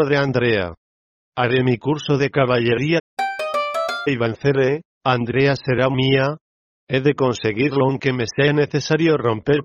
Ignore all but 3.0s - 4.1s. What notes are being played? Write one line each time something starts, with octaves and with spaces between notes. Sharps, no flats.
G5
D#5
D5
E5
F5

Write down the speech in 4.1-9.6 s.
y venceré, Andrea será mía. He de conseguirlo aunque me sea necesario romper